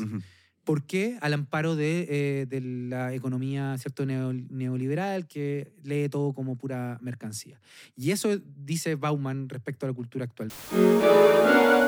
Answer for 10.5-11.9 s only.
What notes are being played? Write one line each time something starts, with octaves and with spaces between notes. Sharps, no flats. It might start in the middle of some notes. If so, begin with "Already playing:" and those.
F#3 A#3 D#4 G#4
E3 A3 D#4 F#4 G#4 D5
B3 C#4 D4 A#4 F5 F#5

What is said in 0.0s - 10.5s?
Ujú. ¿Por qué? Al amparo de, eh, de la economía ¿cierto? neo- neoliberal que lee todo como pura mercancía. Y eso dice Bauman respecto a la cultura actual.